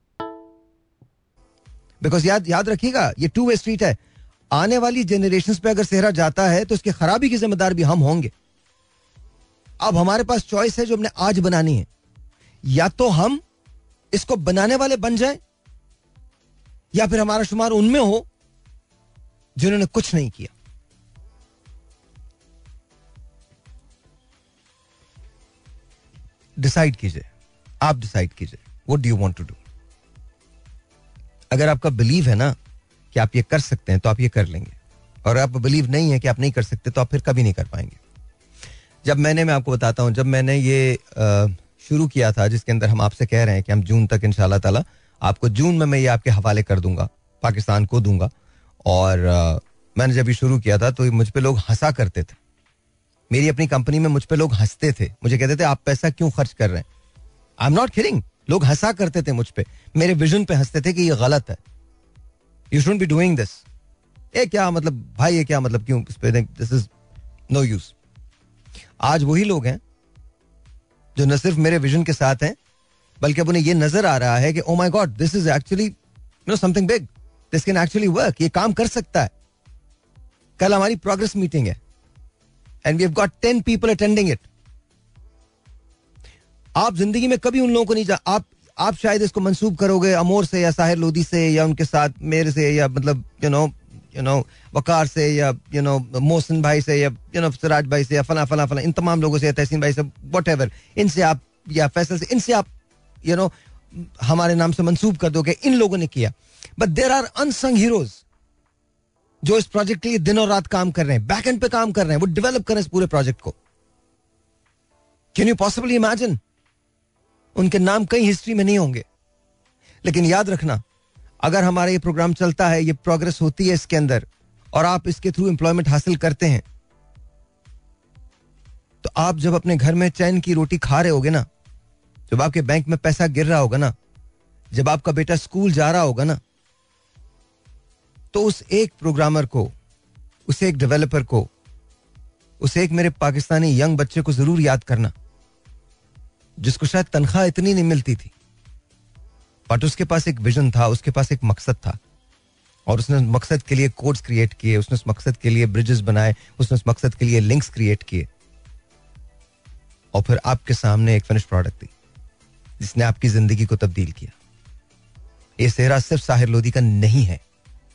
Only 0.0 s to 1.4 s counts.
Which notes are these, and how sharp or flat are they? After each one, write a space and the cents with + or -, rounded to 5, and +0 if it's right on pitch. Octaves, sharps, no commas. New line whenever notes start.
E4 +0 A4 +0